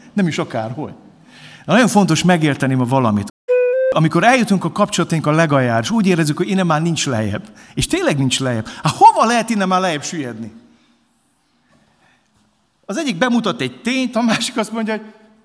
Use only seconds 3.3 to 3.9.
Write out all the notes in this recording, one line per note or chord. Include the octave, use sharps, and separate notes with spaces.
B4
C5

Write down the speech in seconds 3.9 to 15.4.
Amikor eljutunk a kapcsolatunk a legaljára, és úgy érezzük, hogy innen már nincs lejjebb. És tényleg nincs lejjebb. Hát hova lehet innen már lejjebb süllyedni? Az egyik bemutat egy tényt, a másik azt mondja, hogy